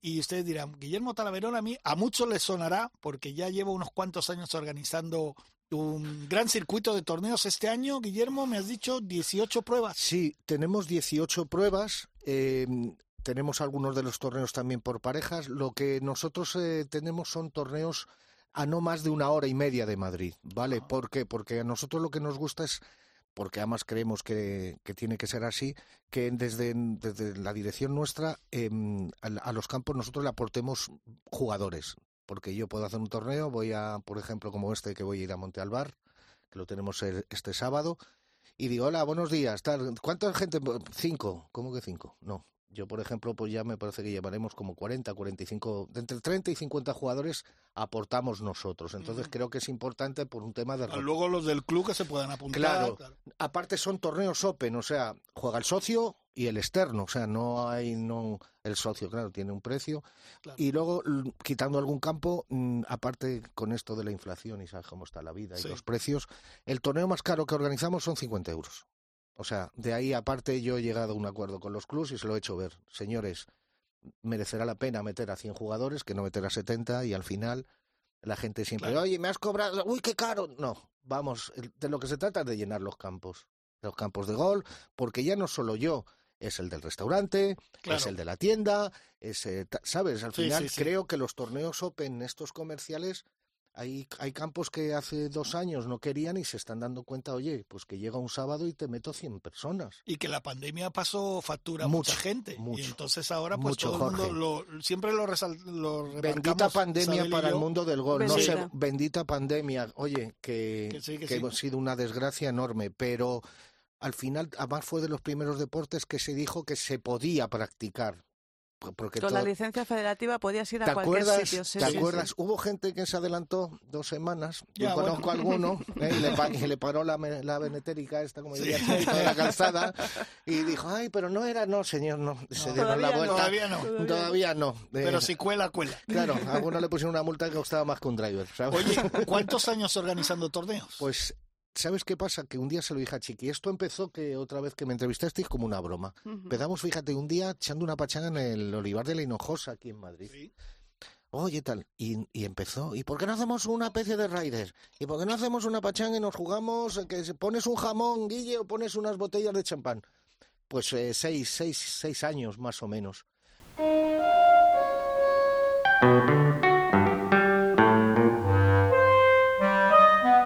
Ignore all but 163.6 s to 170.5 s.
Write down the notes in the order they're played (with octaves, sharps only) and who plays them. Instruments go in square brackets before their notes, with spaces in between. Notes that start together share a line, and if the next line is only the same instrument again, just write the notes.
[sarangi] D#4
F5
C#5
C#5
[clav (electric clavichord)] G5
B2
D3
F#4
G2
G4
G3
A2
A#2
[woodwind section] G2
C5
G3
D#5
B3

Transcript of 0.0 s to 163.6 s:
y ustedes dirán, Guillermo Talaverón a mí, a muchos les sonará porque ya llevo unos cuantos años organizando un gran circuito de torneos este año, Guillermo, me has dicho 18 pruebas. Sí, tenemos 18 pruebas. Eh, tenemos algunos de los torneos también por parejas. Lo que nosotros eh, tenemos son torneos a no más de una hora y media de Madrid, ¿vale? ¿Por qué? Porque a nosotros lo que nos gusta es porque además creemos que, tiene que ser así, que desde, desde la dirección nuestra em, a, los campos nosotros le aportemos jugadores. Porque yo puedo hacer un torneo, voy a, por ejemplo, como este que voy a ir a Monte Albar, que lo tenemos este sábado, y digo, hola, buenos días, tal, ¿cuánta gente? Cinco, ¿cómo que cinco? No, yo, por ejemplo, pues ya me parece que llevaremos como 40, 45, de entre 30 y 50 jugadores aportamos nosotros. Entonces creo que es importante por un tema de... Luego los del club que se puedan apuntar. Claro. Aparte son torneos open, o sea, juega el socio y el externo, o sea, no hay no el socio, claro, tiene un precio. Y luego quitando algún campo, mm, aparte con esto de la inflación y sabes cómo está la vida y los precios, el torneo más caro que organizamos son 50 euros. O sea, de ahí aparte yo he llegado a un acuerdo con los clubs y se lo he hecho ver. Señores, merecerá la pena meter a 100 jugadores que no meter a 70 y al final la gente siempre, oye, me has cobrado, uy, qué caro. No, vamos, de lo que se trata es de llenar los campos, los campos de gol, porque ya no solo yo, es el del restaurante, es el de la tienda, es, ¿sabes? Al final creo que los torneos Open, estos comerciales, hay, hay campos que hace dos años no querían y se están dando cuenta, oye, pues que llega un sábado y te meto 100 personas. Y que la pandemia pasó factura a mucha gente. y entonces ahora pues todo el mundo lo, siempre lo, resal, Bendita pandemia para el mundo del gol. No sé, bendita pandemia. Oye, que, que, ha sido una desgracia enorme, pero al final, además fue de los primeros deportes que se dijo que se podía practicar. Con la licencia federativa podías ir a cualquier sitio. ¿Te acuerdas? Hubo gente que se adelantó dos semanas. Yo conozco a alguno ¿eh? y, le, paró la, la venetérica esta, como diría, de la calzada y dijo, ay, pero no era, no, señor, no. Se dieron la vuelta. Todavía no. Todavía no. Pero si cuela, cuela. Claro, a alguno le pusieron una multa que costaba más que un driver. Oye, ¿cuántos años organizando torneos? Pues ¿Sabes qué pasa? Que un día se lo dije a Chiqui. Esto empezó que otra vez que me entrevistasteis como una broma. Empezamos, fíjate, un día echando una pachanga en el Olivar de la Hinojosa, aquí en Madrid. Oye, tal. Y, empezó. ¿Y por qué no hacemos una especie de rider? ¿Y por qué no hacemos una pachanga y nos jugamos que pones un jamón, Guille, o pones unas botellas de champán? Pues eh, seis, seis, seis años más o menos